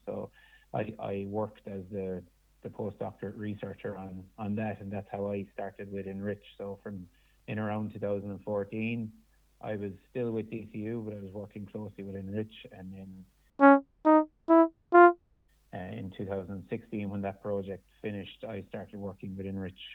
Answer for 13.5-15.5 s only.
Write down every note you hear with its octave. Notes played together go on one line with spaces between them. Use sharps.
C#4
D#4
E4
F4